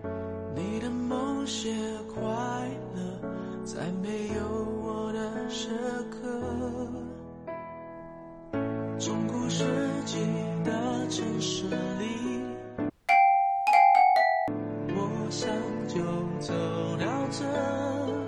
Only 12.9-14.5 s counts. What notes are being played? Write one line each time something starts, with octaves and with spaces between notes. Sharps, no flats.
F5 G5
G#5
F5 G5
F#5
E5